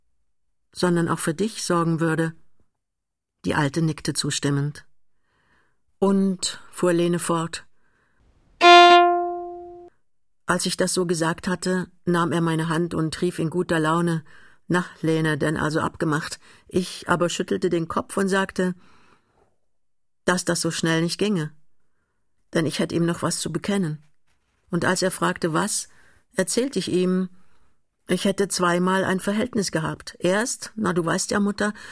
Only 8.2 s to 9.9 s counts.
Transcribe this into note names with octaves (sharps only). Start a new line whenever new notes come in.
F4